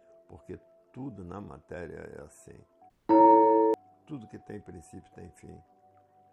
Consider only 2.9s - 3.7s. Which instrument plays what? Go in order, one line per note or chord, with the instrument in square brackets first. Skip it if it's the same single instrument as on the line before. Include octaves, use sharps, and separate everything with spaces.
[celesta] E4 A#5 [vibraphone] A4 C#5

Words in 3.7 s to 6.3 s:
Tudo que tem princípio tem fim.